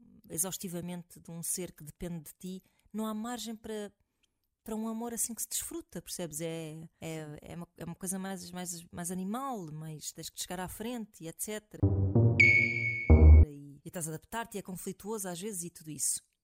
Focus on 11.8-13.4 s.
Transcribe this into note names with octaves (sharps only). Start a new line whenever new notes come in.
G2
A#2
C#7
D#2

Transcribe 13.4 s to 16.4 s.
E, e estás a adaptar-te e é conflituoso às vezes e tudo isso.